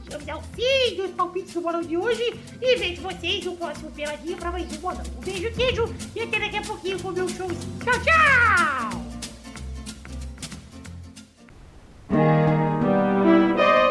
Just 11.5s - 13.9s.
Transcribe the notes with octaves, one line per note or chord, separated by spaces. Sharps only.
D#3 G3 A#3 G#4
D#4
G3 B3
E4
C5 D5 D#5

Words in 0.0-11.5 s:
Chegamos ao fim dos palpites do bolão de hoje. E vejo vocês no próximo Peladinha pra mais um bolão. Um beijo, queijo. E até daqui a pouquinho com o meu show. Tchau, tchau!